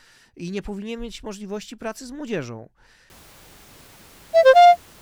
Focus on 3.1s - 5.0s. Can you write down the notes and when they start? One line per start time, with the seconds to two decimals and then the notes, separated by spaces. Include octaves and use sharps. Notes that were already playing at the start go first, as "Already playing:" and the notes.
4.34 E5
4.44 C5
4.55 F5